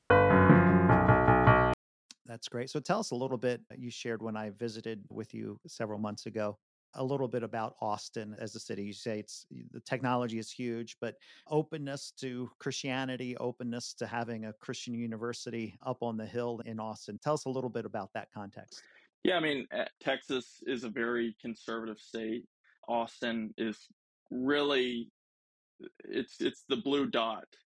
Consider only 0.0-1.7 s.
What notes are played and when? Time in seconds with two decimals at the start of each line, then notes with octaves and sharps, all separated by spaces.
0.10 G1 B4
0.30 F#2
0.49 F3
0.69 F#2
0.89 B1
1.08 B1
1.27 B1
1.47 B1